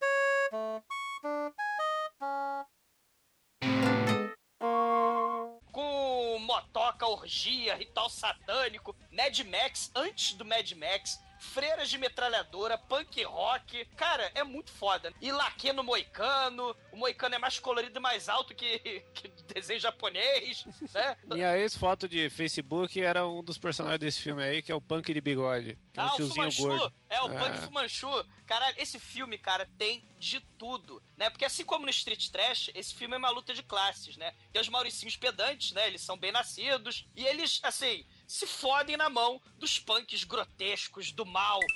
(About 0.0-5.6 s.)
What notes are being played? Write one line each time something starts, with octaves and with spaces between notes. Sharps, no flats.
C#5
A3
C#6
D4
G#5
D#5
C#4
A2 C3 C4
B3 D4 F5
G#3 A4 D#5
A#3 C6 C#6